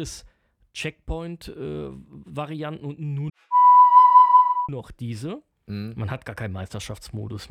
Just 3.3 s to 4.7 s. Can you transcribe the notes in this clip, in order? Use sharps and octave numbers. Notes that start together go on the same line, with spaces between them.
B5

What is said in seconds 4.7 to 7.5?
noch diese. Mhm. Man hat gar keinen Meisterschaftsmodus